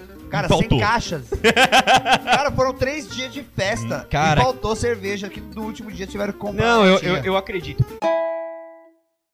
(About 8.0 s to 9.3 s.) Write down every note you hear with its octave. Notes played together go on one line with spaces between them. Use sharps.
E4 G#5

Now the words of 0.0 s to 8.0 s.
Cara, faltou. 100 caixas. cara, foram três dias de festa. Cara. E faltou cerveja que no último dia tiveram que comprar. Não, eu, eu, eu acredito.